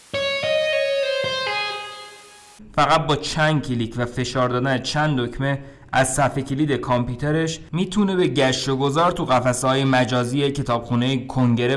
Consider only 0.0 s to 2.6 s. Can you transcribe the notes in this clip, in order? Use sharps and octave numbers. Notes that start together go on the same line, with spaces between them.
C#5
D#5
C#5
C5
C5
G#4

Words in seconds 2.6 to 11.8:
فقط با چند کلیک و فشار دادن چند دکمه از صفحه کلید کامپیوترش می‌تونه به گشت و گذار تو قفسه های مجازی کتابخونه کنگره